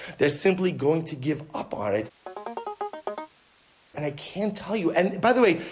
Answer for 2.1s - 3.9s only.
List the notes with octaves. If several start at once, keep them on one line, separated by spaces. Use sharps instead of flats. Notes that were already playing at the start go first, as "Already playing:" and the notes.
F#3
G#3
A#3
A#4
G#4
G#4
D#4
G#3
D#4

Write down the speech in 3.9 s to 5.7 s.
And I can't tell you. And by the way,